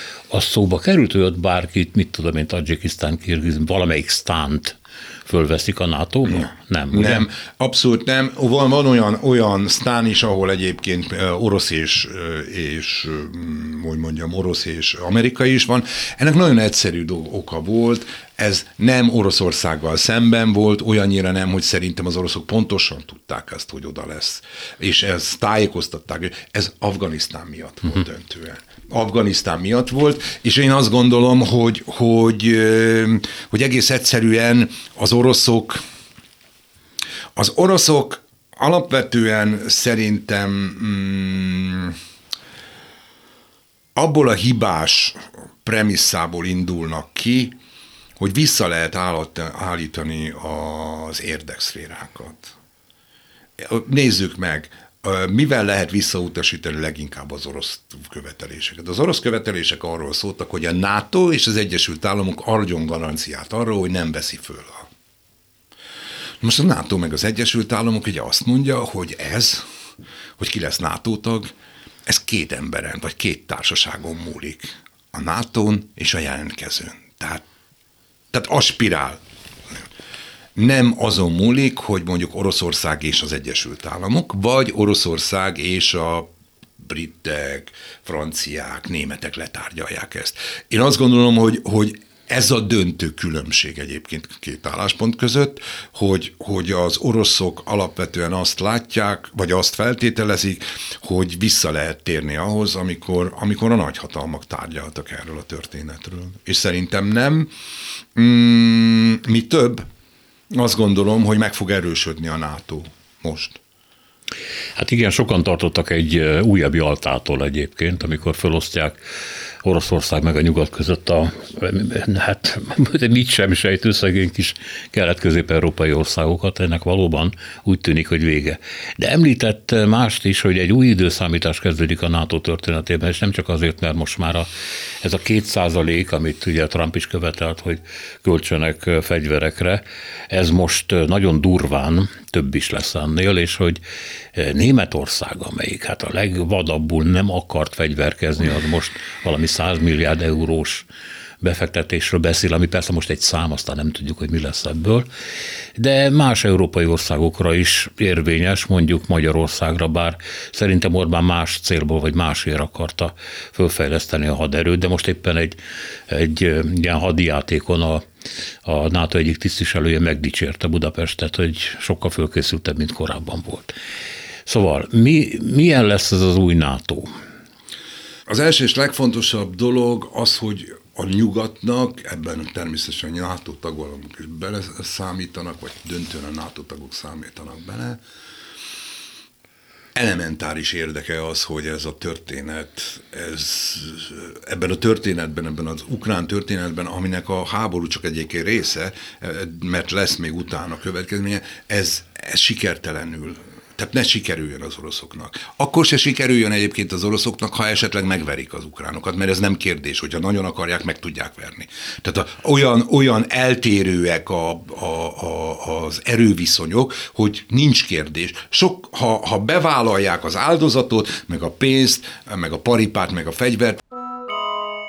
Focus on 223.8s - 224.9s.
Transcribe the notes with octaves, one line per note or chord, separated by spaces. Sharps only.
B3 E6
G#3 E5 B5 C6 D#6 C#7 F#7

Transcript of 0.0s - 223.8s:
Az szóba került, hogy ott bárkit, mit tudom én, Tajikisztán, Kirgiz, valamelyik stánt fölveszik a nato -ba? Nem, ugye? nem, abszolút nem. Van, van olyan, olyan sztán is, ahol egyébként orosz és, és, hogy mondjam, orosz és amerikai is van. Ennek nagyon egyszerű oka volt, ez nem Oroszországgal szemben volt, olyannyira nem, hogy szerintem az oroszok pontosan tudták ezt, hogy oda lesz. És ezt tájékoztatták, ez Afganisztán miatt volt uh-huh. döntően. Afganisztán miatt volt, és én azt gondolom, hogy, hogy, hogy egész egyszerűen az oroszok az oroszok alapvetően szerintem mm, abból a hibás premisszából indulnak ki, hogy vissza lehet állítani az érdekszférákat. Nézzük meg, mivel lehet visszautasítani leginkább az orosz követeléseket? Az orosz követelések arról szóltak, hogy a NATO és az Egyesült Államok adjon garanciát arról, hogy nem veszi föl a most a NATO meg az Egyesült Államok ugye azt mondja, hogy ez, hogy ki lesz NATO tag, ez két emberen, vagy két társaságon múlik. A nato és a jelentkezőn. Tehát, tehát aspirál. Nem azon múlik, hogy mondjuk Oroszország és az Egyesült Államok, vagy Oroszország és a britek, franciák, németek letárgyalják ezt. Én azt gondolom, hogy, hogy ez a döntő különbség egyébként két álláspont között, hogy, hogy az oroszok alapvetően azt látják, vagy azt feltételezik, hogy vissza lehet térni ahhoz, amikor, amikor a nagyhatalmak tárgyaltak erről a történetről. És szerintem nem. Mm, mi több, azt gondolom, hogy meg fog erősödni a NATO most. Hát igen, sokan tartottak egy újabb Jaltától egyébként, amikor felosztják Oroszország meg a nyugat között a, hát mit sem sejtő szegény kis kelet-közép-európai országokat, ennek valóban úgy tűnik, hogy vége. De említett mást is, hogy egy új időszámítás kezdődik a NATO történetében, és nem csak azért, mert most már a, ez a két százalék, amit ugye Trump is követelt, hogy költsenek fegyverekre, ez most nagyon durván több is lesz ennél, és hogy Németország, amelyik hát a legvadabbul nem akart fegyverkezni, az most valami 100 milliárd eurós befektetésről beszél, ami persze most egy szám, aztán nem tudjuk, hogy mi lesz ebből, de más európai országokra is érvényes, mondjuk Magyarországra, bár szerintem Orbán más célból vagy másért akarta fölfejleszteni a haderőt, de most éppen egy, egy ilyen hadijátékon a, a NATO egyik tisztviselője megdicsérte Budapestet, hogy sokkal fölkészültebb, mint korábban volt. Szóval mi, milyen lesz ez az új NATO? Az első és legfontosabb dolog az, hogy a nyugatnak, ebben természetesen a NATO tagállamok is beleszámítanak, vagy döntően a NATO tagok számítanak bele, elementáris érdeke az, hogy ez a történet, ez, ebben a történetben, ebben az ukrán történetben, aminek a háború csak egyébként része, mert lesz még utána következménye, ez, ez sikertelenül tehát ne sikerüljön az oroszoknak. Akkor se sikerüljön egyébként az oroszoknak, ha esetleg megverik az ukránokat, mert ez nem kérdés, hogyha nagyon akarják, meg tudják verni. Tehát a, olyan, olyan eltérőek a, a, a, az erőviszonyok, hogy nincs kérdés. Sok, ha, ha bevállalják az áldozatot, meg a pénzt, meg a paripát, meg a fegyvert,